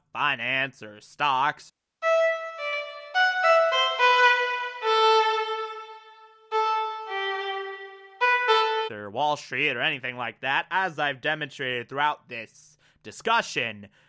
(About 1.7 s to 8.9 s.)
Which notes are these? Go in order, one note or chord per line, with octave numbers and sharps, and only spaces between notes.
E5
D5
F#5
E5
C5
B4
A4
A4
G4
B4
A4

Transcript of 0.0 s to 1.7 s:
finance or stocks